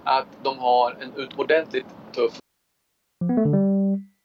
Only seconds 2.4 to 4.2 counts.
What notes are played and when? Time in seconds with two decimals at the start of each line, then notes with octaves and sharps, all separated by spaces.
3.21 F3
3.29 B3
3.37 A3
3.45 D3
3.53 G3